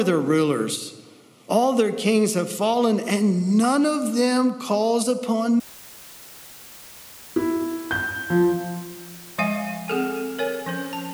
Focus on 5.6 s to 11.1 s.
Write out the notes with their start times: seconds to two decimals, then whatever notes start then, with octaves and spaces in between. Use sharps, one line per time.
7.36 E4
7.91 G6
8.30 F3
9.38 F3 G#3 D#5 F5 G#5
9.88 C4 G#4 A4 G#5
10.39 A#4 C#5 G#5
10.66 F3 C#4 C5
10.93 A5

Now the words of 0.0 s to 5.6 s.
their rulers. All their kings have fallen, and none of them calls upon